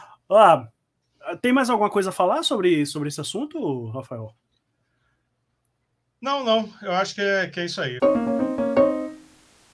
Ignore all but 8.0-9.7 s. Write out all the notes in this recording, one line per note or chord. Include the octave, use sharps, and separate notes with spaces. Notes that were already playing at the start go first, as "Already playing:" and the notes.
C4 D#4 C#5
A#3 C#4
A#3 C#4
C4 D#4
A#3 C#4
C4 D#4 C#5